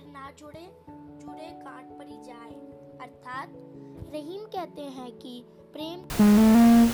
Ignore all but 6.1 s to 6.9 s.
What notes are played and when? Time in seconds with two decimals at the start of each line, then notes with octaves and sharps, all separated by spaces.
6.19 G#3
6.37 A3
6.55 A#3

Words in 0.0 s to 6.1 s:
ना जुड़े जुड़े काट पड़ी जाए। अर्थात, रहीम कहते हैं कि प्रेम